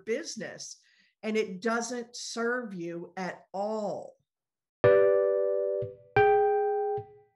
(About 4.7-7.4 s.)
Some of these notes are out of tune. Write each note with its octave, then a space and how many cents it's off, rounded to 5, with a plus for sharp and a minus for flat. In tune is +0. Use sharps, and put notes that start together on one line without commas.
G4 +0 B4 +0 D5 +0
G#4 +0 G5 +0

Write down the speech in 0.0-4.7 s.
business. And it doesn't serve you at all.